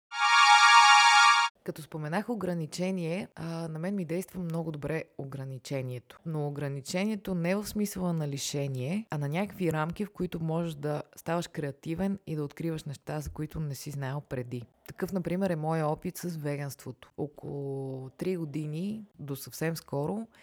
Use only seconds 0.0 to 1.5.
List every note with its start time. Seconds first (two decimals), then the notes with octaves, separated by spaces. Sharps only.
0.11 G#5 A#5 C#6 D6 F6